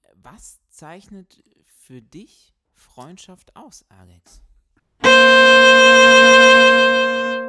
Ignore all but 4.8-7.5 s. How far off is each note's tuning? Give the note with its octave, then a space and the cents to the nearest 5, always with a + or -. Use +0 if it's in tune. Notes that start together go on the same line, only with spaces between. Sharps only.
A#3 +0 C5 +0